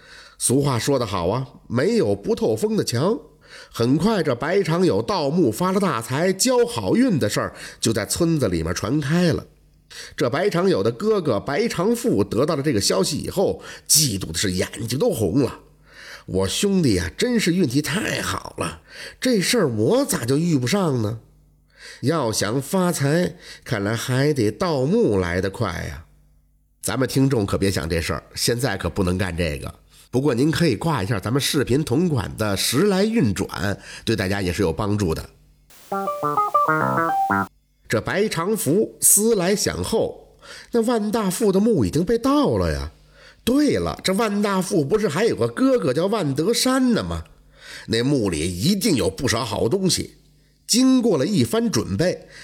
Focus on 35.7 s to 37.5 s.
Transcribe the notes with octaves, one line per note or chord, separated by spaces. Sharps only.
G3
D5
D3
G#4
D5
D#3
C2
E3
G5
G2